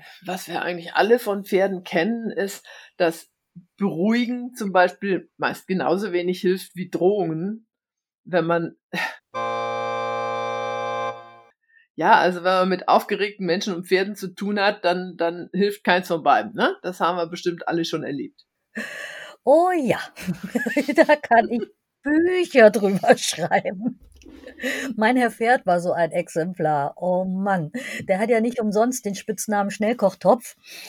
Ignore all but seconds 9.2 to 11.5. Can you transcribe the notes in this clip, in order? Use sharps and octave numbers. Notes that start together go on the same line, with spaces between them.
A#2 C5 D6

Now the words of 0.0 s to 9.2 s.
was wir eigentlich alle von Pferden kennen, ist, dass Beruhigen zum Beispiel meist genauso wenig hilft wie Drohungen. Wenn man,